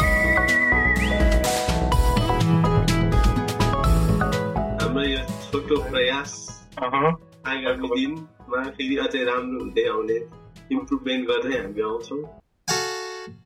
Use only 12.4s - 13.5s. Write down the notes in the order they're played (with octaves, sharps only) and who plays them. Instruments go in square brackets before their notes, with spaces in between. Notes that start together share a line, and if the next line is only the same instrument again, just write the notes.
[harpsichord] F#4 A4 F5 F#5 G#5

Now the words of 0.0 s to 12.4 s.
यो छोटो प्रयास। आगामी दिनमा फेरि अझै राम्रो हुँदै आउने इम्प्रुभमेन्ट गर्दै हामी आउँछौँ